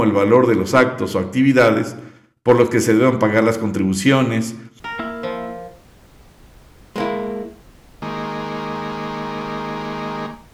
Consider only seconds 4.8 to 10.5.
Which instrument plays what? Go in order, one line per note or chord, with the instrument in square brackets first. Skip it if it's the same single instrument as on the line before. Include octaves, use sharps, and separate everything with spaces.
[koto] A#4
[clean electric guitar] A#3 E4 E5
[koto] F3
[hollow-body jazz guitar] G#3 A#3 E4
[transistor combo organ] D#3 G#3 A#3